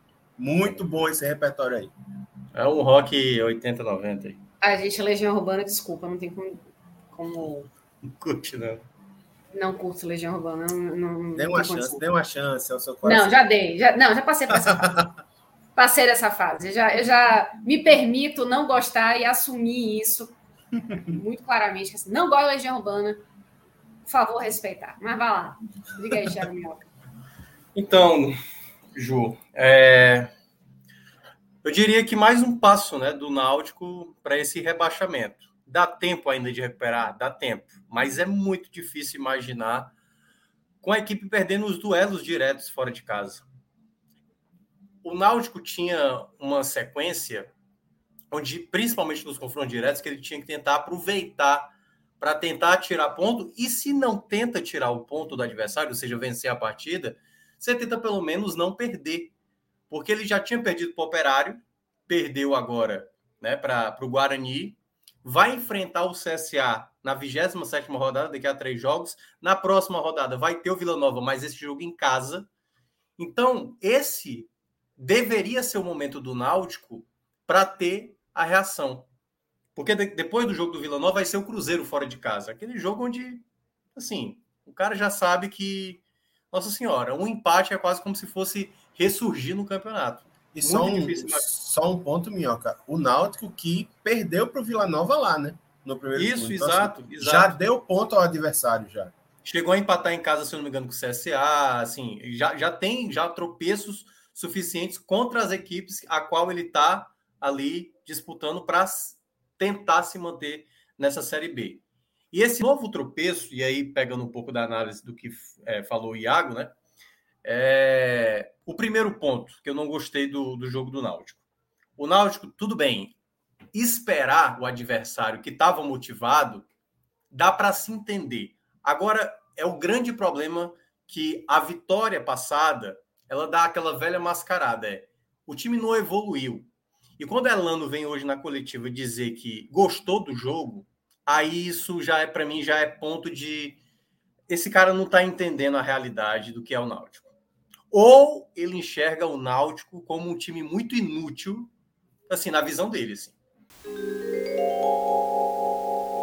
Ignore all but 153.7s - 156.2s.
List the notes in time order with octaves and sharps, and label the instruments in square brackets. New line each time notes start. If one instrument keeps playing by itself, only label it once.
[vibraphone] G3 C4 D#4 G#4
G4
G#4
A#4
C5
C#5
F5
G5
G#5
G#5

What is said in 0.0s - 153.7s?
Muito bom esse repertório aí. É um rock 80, 90 aí. A gente, Legião Urbana, desculpa, não tem como. como... Não curte, não. Não curto Legião Urbana. Não, não, dê uma chance, dê uma chance ao seu coração. Não, já dei. Já, não, já passei por essa fase. passei dessa fase. Eu já, eu já me permito não gostar e assumir isso muito claramente. Assim, não gosto de Legião Urbana. Por favor, respeitar. Mas vá lá. Diga aí, Thiago Minhoca. Então, Ju, é... eu diria que mais um passo né, do Náutico para esse rebaixamento. Dá tempo ainda de recuperar? Dá tempo. Mas é muito difícil imaginar com a equipe perdendo os duelos diretos fora de casa. O Náutico tinha uma sequência onde, principalmente nos confrontos diretos, que ele tinha que tentar aproveitar para tentar tirar ponto. E se não tenta tirar o ponto do adversário, ou seja, vencer a partida, você tenta pelo menos não perder. Porque ele já tinha perdido para o Operário, perdeu agora né, para o Guarani, vai enfrentar o CSA na 27 rodada, daqui a três jogos. Na próxima rodada vai ter o Vila Nova, mas esse jogo em casa. Então, esse deveria ser o momento do Náutico para ter a reação. Porque de, depois do jogo do Vila Nova vai ser o Cruzeiro fora de casa. Aquele jogo onde, assim, o cara já sabe que, nossa senhora, um empate é quase como se fosse ressurgir no campeonato. E só um, só um ponto, Minhoca. O Náutico que perdeu para o Vila Nova lá, né? No primeiro Isso, então, exato, assim, exato. Já deu ponto ao adversário, já. Chegou a empatar em casa, se eu não me engano, com o CSA, assim, já, já tem já tropeços suficientes contra as equipes a qual ele está ali disputando para tentar se manter nessa Série B. E esse novo tropeço, e aí pegando um pouco da análise do que é, falou o Iago, né? É, o primeiro ponto que eu não gostei do, do jogo do Náutico. O Náutico, tudo bem, esperar o adversário que estava motivado, dá para se entender. Agora, é o grande problema que a vitória passada, ela dá aquela velha mascarada, é o time não evoluiu. E quando a Elano vem hoje na coletiva dizer que gostou do jogo, aí isso já é para mim já é ponto de esse cara não está entendendo a realidade do que é o Náutico. Ou ele enxerga o Náutico como um time muito inútil, assim, na visão dele, assim.